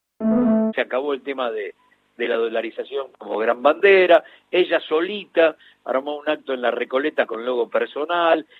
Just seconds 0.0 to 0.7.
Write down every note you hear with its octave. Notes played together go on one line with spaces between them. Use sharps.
A3
B3
A3